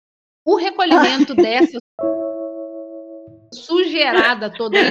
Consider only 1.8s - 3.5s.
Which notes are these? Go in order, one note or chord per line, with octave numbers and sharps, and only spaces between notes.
E4 C#5 E5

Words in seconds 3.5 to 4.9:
sujeirada toda